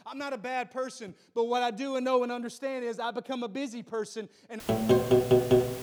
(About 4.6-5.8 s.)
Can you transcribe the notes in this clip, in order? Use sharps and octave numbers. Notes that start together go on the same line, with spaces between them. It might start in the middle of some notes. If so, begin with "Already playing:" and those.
A2
B2 C5
B2
B2
B2